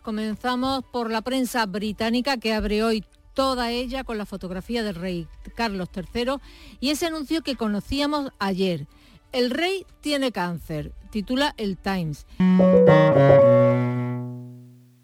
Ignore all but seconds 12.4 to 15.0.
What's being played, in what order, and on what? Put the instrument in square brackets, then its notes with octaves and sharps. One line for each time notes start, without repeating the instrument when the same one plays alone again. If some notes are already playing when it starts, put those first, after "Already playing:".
Already playing: [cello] F#3
[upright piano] C#5
B4
[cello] D#3 [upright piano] C#5
[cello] C#3 [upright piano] C#5
[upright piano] C#5
[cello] B2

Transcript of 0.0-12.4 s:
Comenzamos por la prensa británica que abre hoy toda ella con la fotografía del rey Carlos III y ese anuncio que conocíamos ayer. El rey tiene cáncer, titula el Times.